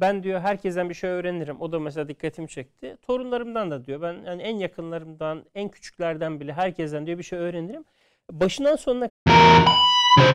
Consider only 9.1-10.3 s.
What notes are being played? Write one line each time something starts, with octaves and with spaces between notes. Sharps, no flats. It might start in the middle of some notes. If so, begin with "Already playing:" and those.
E2 A#4
B5
C#3 C5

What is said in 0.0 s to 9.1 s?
ben diyor herkesten bir şey öğrenirim. O da mesela dikkatimi çekti. Torunlarımdan da diyor. Ben yani en yakınlarımdan, en küçüklerden bile herkesten diyor bir şey öğrenirim. Başından sonuna